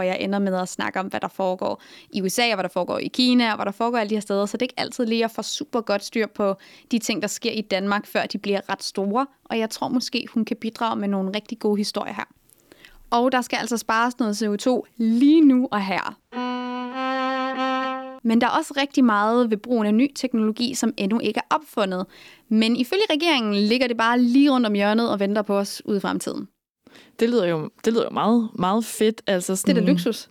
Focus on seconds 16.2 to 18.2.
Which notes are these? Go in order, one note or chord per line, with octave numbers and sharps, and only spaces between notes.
B3
C4
C4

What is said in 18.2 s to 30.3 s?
Men der er også rigtig meget ved brugen af ny teknologi, som endnu ikke er opfundet. Men ifølge regeringen ligger det bare lige rundt om hjørnet og venter på os ude i fremtiden. Det lyder jo, det lyder jo meget, meget fedt. Altså sådan, det er da luksus.